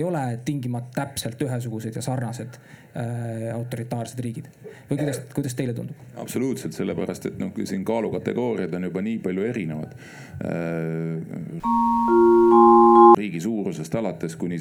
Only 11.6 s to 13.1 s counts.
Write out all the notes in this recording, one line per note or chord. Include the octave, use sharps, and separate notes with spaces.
A#3 A#5 C#6
F4
A#3 G#5 C6
F4 G#5 C6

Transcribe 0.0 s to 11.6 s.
ei ole tingimata täpselt ühesugused ja sarnased äh, autoritaarsed riigid. või kuidas, kuidas teile tundub? absoluutselt, sellepärast et noh, siin kaalukategooriad on juba nii palju erinevad äh,.